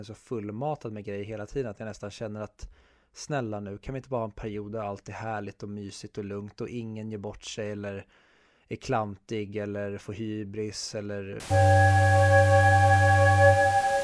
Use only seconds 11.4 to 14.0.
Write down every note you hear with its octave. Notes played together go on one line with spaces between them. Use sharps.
G2 C#5 G5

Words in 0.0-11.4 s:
är så fullmatad med grejer hela tiden att jag nästan känner att snälla nu, kan vi inte bara ha en period där allt är härligt och mysigt och lugnt och ingen ger bort sig eller är klantig eller får hybris eller